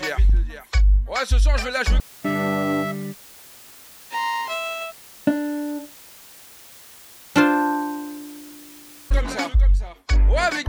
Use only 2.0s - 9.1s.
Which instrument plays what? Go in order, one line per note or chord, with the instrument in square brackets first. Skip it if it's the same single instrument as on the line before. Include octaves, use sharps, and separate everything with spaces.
[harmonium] G2 [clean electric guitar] D3 G3 [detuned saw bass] D4 [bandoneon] E5
[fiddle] A#5 C6
E5
[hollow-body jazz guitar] D4
[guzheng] D4 F4 C5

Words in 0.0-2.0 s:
dire. Ouais ce soir je vais la jouer